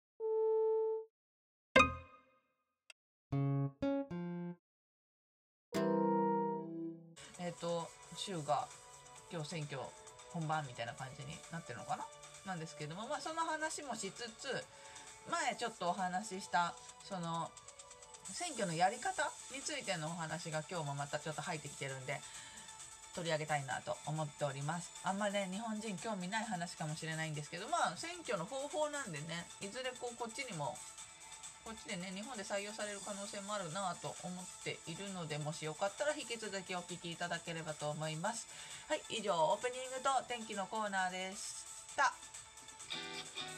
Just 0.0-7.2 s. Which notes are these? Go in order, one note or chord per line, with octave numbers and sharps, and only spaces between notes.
A4
C5 D#6
C#3
C#4
F3
E3 G3 C4 E4 A#4